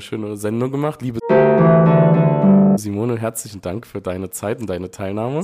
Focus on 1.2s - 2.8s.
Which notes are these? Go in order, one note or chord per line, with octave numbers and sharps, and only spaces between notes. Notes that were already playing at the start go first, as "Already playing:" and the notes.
Already playing: A#4
D2 G4
E3
D3
D3
G2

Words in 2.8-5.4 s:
Simone, herzlichen Dank für deine Zeit und deine Teilnahme.